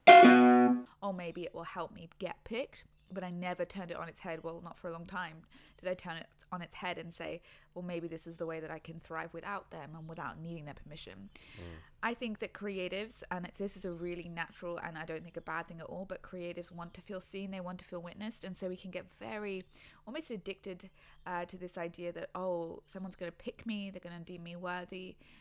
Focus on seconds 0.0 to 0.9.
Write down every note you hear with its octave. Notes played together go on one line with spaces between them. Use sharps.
F#4 F5
B3 F#4